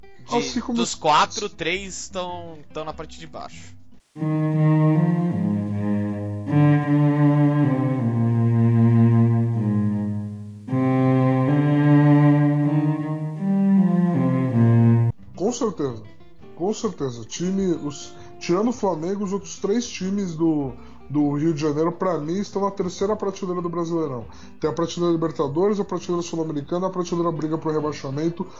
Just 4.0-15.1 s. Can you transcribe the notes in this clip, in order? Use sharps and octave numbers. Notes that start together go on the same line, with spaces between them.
D#3
D#3
F3
G#2
G#2
D3
D3
C3
A#2
G#2
C3
D3
D#3
G3
F3
C3
A#2